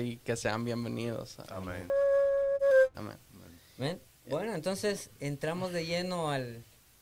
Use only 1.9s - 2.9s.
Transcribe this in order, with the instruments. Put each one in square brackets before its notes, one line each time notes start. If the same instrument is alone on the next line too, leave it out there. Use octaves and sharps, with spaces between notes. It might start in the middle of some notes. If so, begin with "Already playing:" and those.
Already playing: [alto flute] C#5
C#5
C5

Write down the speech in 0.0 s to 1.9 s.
y que sean bienvenidos. Amén.